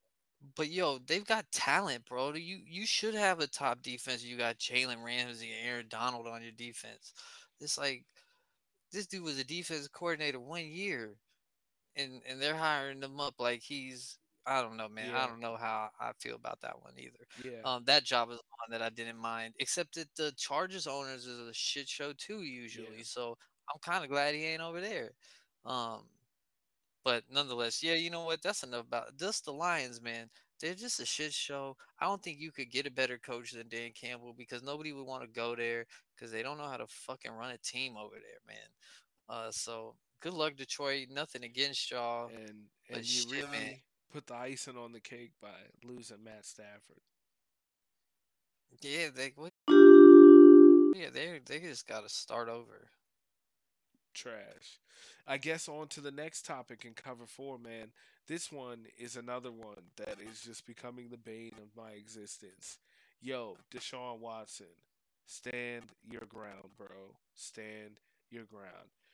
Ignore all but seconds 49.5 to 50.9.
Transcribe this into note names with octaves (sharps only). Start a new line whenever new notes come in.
D4 F4 G4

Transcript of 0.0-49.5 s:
but yo, they've got talent, bro. You you should have a top defense. You got Jalen Ramsey and Aaron Donald on your defense. It's like this dude was a defense coordinator one year, and and they're hiring him up like he's. I don't know, man. I don't know how I feel about that one either. yeah. Um, that job is one that I didn't mind, except that the Chargers owners is a shit show too usually. Yeah. So I'm kind of glad he ain't over there. Um, but nonetheless, yeah, you know what? That's enough about just the Lions, man. They're just a shit show. I don't think you could get a better coach than Dan Campbell because nobody would want to go there because they don't know how to fucking run a team over there, man. Uh, so good luck, Detroit. Nothing against y'all. and and you shit, really man. Put the icing on the cake by losing Matt Stafford. Yeah, they what?